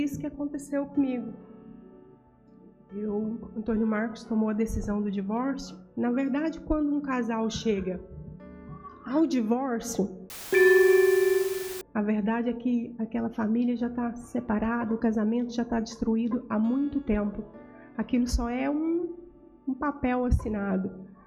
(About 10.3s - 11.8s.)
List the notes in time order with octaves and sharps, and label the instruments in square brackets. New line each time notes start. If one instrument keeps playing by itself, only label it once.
[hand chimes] F#4 G4 A6 D7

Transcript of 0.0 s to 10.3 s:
isso que aconteceu comigo. Eu, Antônio Marcos tomou a decisão do divórcio. Na verdade, quando um casal chega ao divórcio,